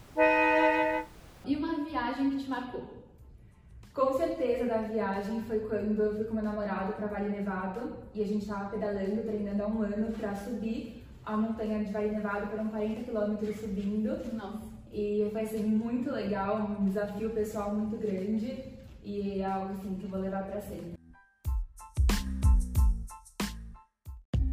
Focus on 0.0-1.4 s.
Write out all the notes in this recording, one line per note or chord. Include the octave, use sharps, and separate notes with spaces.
D#4 B4 D#5 A5